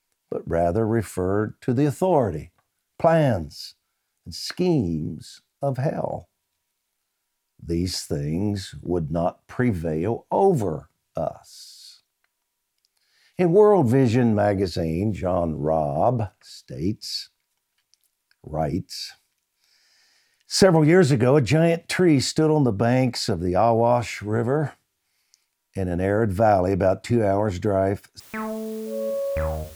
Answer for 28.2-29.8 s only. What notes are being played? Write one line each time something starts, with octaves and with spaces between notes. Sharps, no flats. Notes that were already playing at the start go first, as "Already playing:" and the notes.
A3
C#5
D#2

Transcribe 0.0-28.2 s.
but rather referred to the authority, plans, and schemes of hell these things would not prevail over us. In World Vision magazine, John Robb states, writes, Several years ago, a giant tree stood on the banks of the Awash River in an arid valley about two hours' drive,